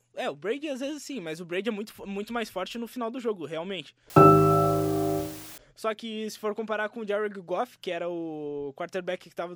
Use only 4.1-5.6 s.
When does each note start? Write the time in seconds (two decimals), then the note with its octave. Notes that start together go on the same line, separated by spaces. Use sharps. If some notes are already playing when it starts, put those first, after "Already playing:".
4.16 G#1 G4 E6